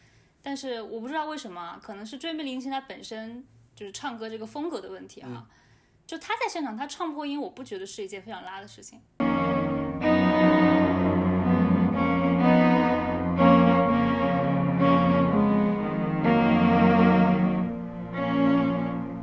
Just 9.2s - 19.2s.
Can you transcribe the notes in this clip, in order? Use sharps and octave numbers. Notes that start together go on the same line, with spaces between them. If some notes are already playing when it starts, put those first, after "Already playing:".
Already playing: F2 D#3 A#3 C#4
F#2 F3 B3 D#4
G#3 B3
F2 F3 A#3 C#4
B3 D#4
A#3 C#4
F2 C#3 F3 A#3 C#4
A#3 C#4
G#3 B3
F2 D#3
F#3 A#3
A#2 F3
A#3 C#4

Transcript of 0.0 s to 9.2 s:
但是我不知道为什么，可能是追梦林檎他本身就是唱歌这个风格的问题啊。就他在现场他唱破音，我不觉得是一件非常拉的事情。